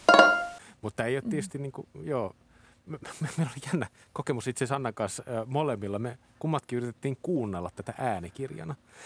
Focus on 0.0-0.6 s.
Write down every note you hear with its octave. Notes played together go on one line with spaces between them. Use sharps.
F5
C#5
F5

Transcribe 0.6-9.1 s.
Mutta ei ole tietysti niin kuin, joo, me, me, meillä oli jännä kokemus itse asiassa Annan kanssa äh, molemmilla. Me kummatkin yritettiin kuunnella tätä äänikirjana.